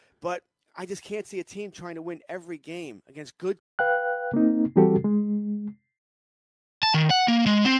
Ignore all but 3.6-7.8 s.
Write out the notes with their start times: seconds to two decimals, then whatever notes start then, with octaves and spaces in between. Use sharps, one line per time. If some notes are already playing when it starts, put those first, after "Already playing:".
3.79 B4 F5 G5 F#6
4.34 A#3 C4 D#4
4.76 E3 G3 C4 F#4 G4 A4
5.04 G#3
6.83 A5
6.94 D#3
7.10 F#5
7.28 A#3
7.46 G#3
7.65 C4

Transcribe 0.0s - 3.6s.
But I just can't see a team trying to win every game against good